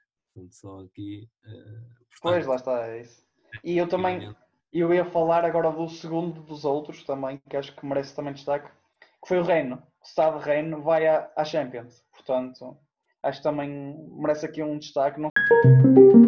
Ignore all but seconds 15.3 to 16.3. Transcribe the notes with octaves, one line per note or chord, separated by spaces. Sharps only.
G#6
A#4
C3
C4
G4
A#3